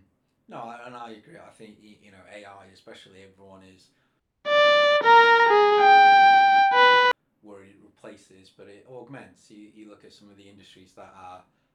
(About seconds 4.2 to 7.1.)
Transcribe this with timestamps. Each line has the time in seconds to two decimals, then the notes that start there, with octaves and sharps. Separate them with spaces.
4.48 D5
5.04 A#4 A#5
5.49 G#4
5.81 G5
6.74 B4